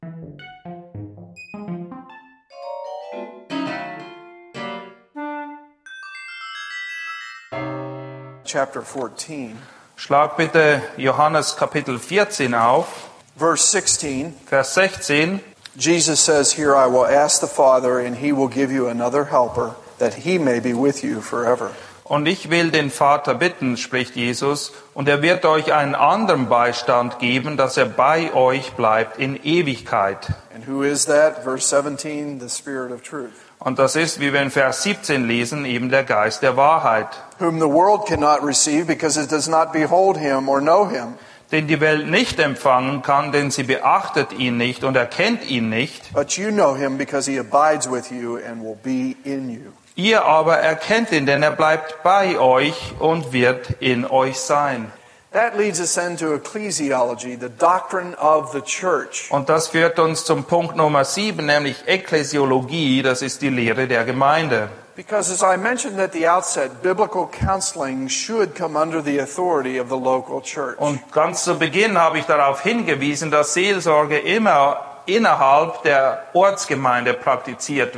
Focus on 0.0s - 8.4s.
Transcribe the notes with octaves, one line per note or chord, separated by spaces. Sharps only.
E3
G1
F#5
F3
G#2
F2
D#7
G#3
F3
C4
A5
C#5 D#5 F5 C6 C#6
C#5 D5 A#5
A#4 D5 F#5 G5
B4 D5 E5 G#5 A5
G#3 B3 C4 F4 F#4 A4
F#3 C#4 D#4 E4
D#3 F#3 A3 E4 F5
F4
F#3 G3 A#3
D4
G6
D6
C7
F6
E6
G#6
B6
E7
E6
A#6
C3 D#4 C#5 E5 C7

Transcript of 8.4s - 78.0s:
chapter 14, Schlag bitte Johannes Kapitel 14 auf, verse 16. Vers 16. Jesus says, Here I will ask the Father, and he will give you another helper, that he may be with you forever. Und ich will den Vater bitten, spricht Jesus, und er wird euch einen anderen Beistand geben, dass er bei euch bleibt in Ewigkeit. And who is that? Verse 17, the Spirit of truth, Und das ist, wie wir in Vers 17 lesen, eben der Geist der Wahrheit. whom the world cannot receive because it does not behold him or know him. Den die Welt nicht empfangen kann, denn sie beachtet ihn nicht und erkennt ihn nicht. But you know him because he abides with you and will be in you. Ihr aber erkennt ihn, denn er bleibt bei euch und wird in euch sein. That leads us then to ecclesiology, the doctrine of the church. Und das führt uns zum Punkt Nummer sieben, nämlich Ekklesiologie, das ist die Lehre der Gemeinde. Because as I mentioned at the outset, biblical counseling should come under the authority of the local church. Und ganz zu Beginn habe ich darauf hingewiesen, dass Seelsorge immer innerhalb der Ortsgemeinde praktiziert